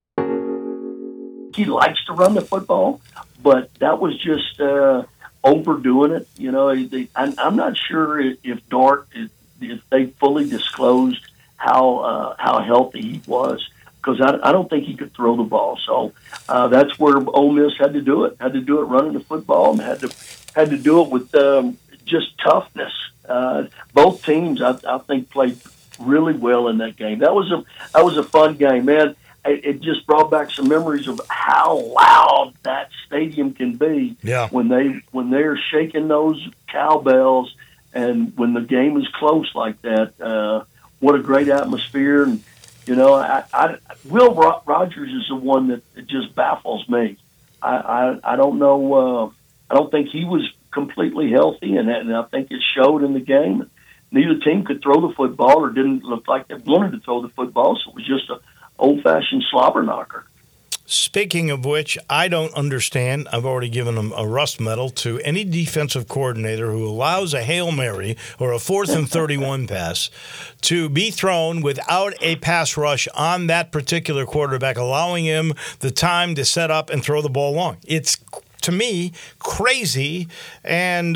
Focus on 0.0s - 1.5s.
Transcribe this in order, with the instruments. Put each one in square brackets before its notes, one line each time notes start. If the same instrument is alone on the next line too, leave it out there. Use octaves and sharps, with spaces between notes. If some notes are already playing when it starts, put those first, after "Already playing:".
[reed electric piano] A#3 C#4 F#4 G#4 A#4 A5